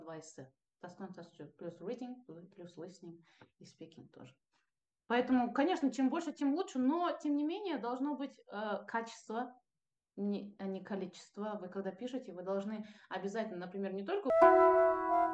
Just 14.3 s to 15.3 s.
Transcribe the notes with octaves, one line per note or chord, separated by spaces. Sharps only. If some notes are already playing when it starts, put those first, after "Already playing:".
Already playing: E5
E4 F#4
F5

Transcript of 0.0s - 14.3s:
два эссе. Task one, task two. Плюс reading, плюс listening и speaking тоже. Поэтому, конечно, чем больше, тем лучше, но, тем не менее, должно быть э, качество, не, а не количество. Вы когда пишете, вы должны обязательно, например, не только